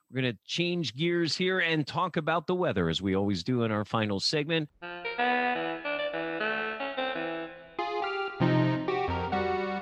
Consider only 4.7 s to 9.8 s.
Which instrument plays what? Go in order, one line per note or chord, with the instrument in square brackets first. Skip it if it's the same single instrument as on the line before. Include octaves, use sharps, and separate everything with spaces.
[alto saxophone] F3
A#4
B3
E3
D4
D5
E3
A3
C#4
C4
E3
[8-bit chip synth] F4 G#4
G4 F6
C3 F3 D#4
F#4 G4
F2 A#4
G3 F#4 F#5